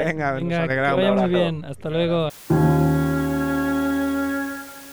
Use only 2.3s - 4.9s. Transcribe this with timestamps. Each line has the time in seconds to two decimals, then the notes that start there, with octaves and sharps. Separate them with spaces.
2.50 D#2 D#3 F3 C#4